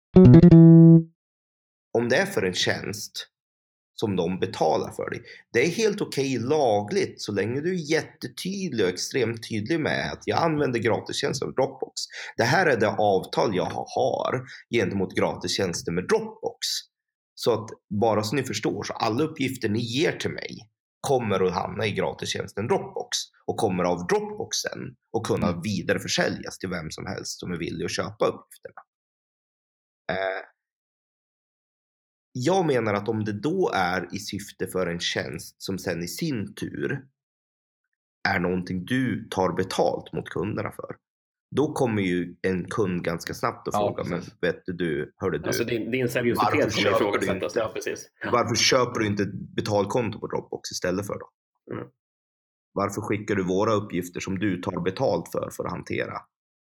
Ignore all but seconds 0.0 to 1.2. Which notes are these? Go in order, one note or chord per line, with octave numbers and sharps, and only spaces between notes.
F#3
B2
E3
F3
E3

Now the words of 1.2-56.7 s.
Om det är för en tjänst som de betalar för dig. Det är helt okej okay, lagligt så länge du är jättetydlig och extremt tydlig med att jag använder gratistjänster av Dropbox. Det här är det avtal jag har gentemot gratistjänster med Dropbox. Så att bara så ni förstår, så alla uppgifter ni ger till mig kommer att hamna i gratistjänsten Dropbox och kommer av Dropboxen och kunna mm. vidareförsäljas till vem som helst som är villig att köpa uppgifterna. Eh, jag menar att om det då är i syfte för en tjänst som sen i sin tur är någonting du tar betalt mot kunderna för, då kommer ju en kund ganska snabbt att fråga, ja, men vet du, hörde du, alltså din, din seriositet kommer ifrågasättas. Ja, precis. Varför köper du inte ett betalkonto på Dropbox istället för då? Mm. Varför skickar du våra uppgifter som du tar betalt för, för att hantera